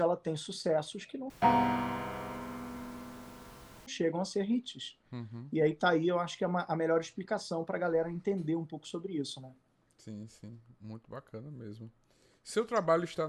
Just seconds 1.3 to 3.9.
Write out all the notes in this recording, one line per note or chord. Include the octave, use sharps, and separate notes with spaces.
C2 G#2 B3 F5 F#5 A#5